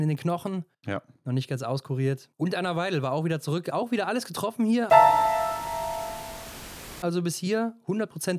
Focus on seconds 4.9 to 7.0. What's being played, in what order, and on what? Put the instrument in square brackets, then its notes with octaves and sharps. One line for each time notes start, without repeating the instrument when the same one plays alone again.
[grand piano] E5 F5 A5 A#5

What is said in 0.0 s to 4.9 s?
in den Knochen. Ja. Noch nicht ganz auskuriert. Und Anna Weidel war auch wieder zurück. Auch wieder alles getroffen hier.